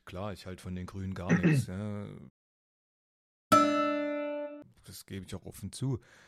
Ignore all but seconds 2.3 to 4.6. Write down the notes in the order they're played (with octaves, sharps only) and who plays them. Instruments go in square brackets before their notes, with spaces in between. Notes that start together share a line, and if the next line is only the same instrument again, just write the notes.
[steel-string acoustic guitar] D4 [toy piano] D#5 E6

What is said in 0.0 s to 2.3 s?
Ja. klar ich halte von den Grünen gar nichts ja,